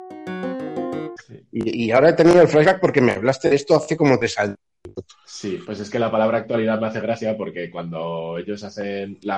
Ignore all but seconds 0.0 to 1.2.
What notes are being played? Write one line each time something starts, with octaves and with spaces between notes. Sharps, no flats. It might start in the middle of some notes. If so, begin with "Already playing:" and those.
Already playing: F#4
D#4
F#3
C4
D#3
F#4
C4 F4
D#3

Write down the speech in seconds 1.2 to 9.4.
Sí. y, y ahora he tenido el flashback porque me hablaste de esto hace como tres años. Sí, pues es que la palabra actualidad me hace gracia porque cuando ellos hacen la